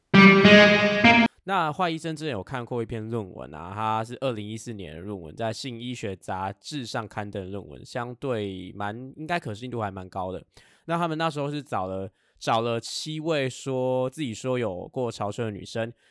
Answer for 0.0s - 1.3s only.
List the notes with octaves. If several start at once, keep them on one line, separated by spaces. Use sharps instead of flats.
G3
G#3
A#3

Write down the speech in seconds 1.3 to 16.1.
那坏医生之前有看过一篇论文啊，它是二零一四年的论文，在《性医学杂志》上刊登的论文，相对蛮应该可信度还蛮高的。那他们那时候是找了找了七位说自己说有过潮吹的女生，